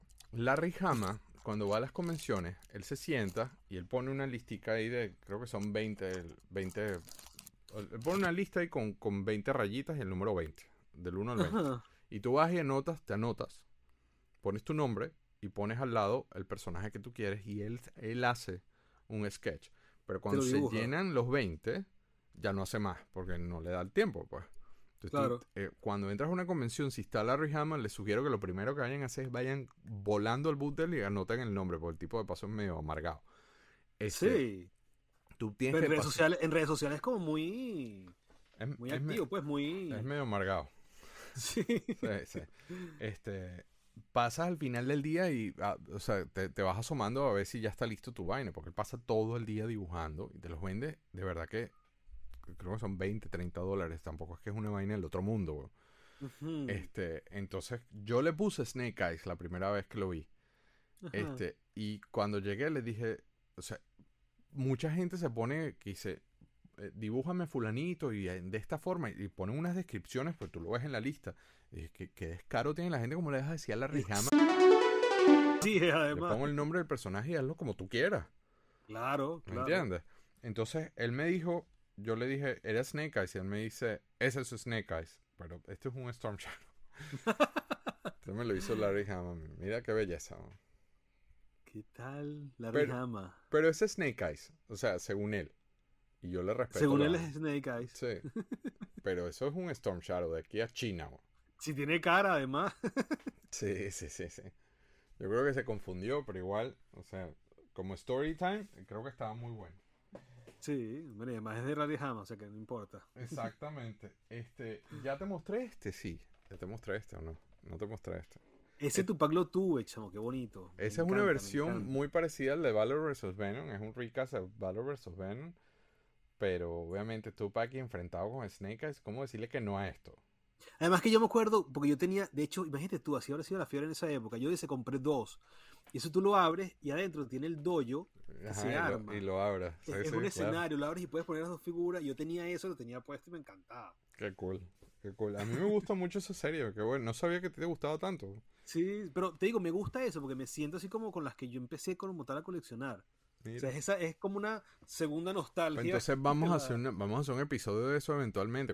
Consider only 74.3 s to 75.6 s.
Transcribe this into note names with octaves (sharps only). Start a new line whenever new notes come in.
D4
E4
F#4
F#4
A4
B4
B4
G4
F#4
D4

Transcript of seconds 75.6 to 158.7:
Sí, Le además. pongo el nombre del personaje y hazlo como tú quieras. Claro, ¿Me claro. entiendes? Entonces él me dijo, yo le dije, era Snake Eyes y él me dice, ese es Snake Eyes, pero este es un Storm Shadow. Entonces me lo hizo Larry Hama. Mira qué belleza. man. ¿Qué tal la Pero-? Pero ese es Snake Eyes, o sea, según él. Y yo le respeto. Según la- él es Snake Eyes. Sí. Pero eso es un Storm Shadow de aquí a China. Si tiene cara, además. Sí, sí, sí, sí. Yo creo que se confundió, pero igual, o sea, como story time, creo que estaba muy bueno. Sí, hombre, además es de Rally Hama, o sea que no importa. Exactamente. Este, ¿ya te mostré este? Sí. ¿Ya te mostré este o no? No te mostré este. Ese Tupac lo tuve, chamo, qué bonito. Me Esa es una versión muy parecida al de Valor vs. Venom. Es un recast de Valor vs. Venom. Pero obviamente Tupac enfrentado con Snake Eyes, ¿cómo decirle que no a esto? Además que yo me acuerdo, porque yo tenía, de hecho, imagínate tú, así habrá sido la fiebre en esa época. Yo se compré dos. Y eso tú lo abres y adentro tiene el dojo. Ajá, se y, lo, arma. y lo abras. Sí, es un claro. escenario, lo abres y puedes poner las dos figuras. Yo tenía eso, lo tenía puesto y me encantaba. Qué cool. Qué cool. A mí me gusta mucho esa serie. Qué bueno. No sabía que te gustaba tanto. Sí, pero te digo, me gusta eso porque me siento así como con las que yo empecé como tal a coleccionar. Mira. O sea, es, esa, es como una segunda nostalgia. Pues entonces vamos a, hacer una- vamos a hacer un episodio de eso eventualmente.